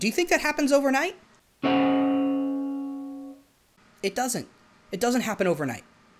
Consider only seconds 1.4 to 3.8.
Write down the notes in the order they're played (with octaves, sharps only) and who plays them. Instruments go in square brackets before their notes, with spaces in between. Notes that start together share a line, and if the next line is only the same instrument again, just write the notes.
[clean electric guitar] C#4 A4 C5 C#5 D#5 F#5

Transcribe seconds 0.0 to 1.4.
Do you think that happens overnight?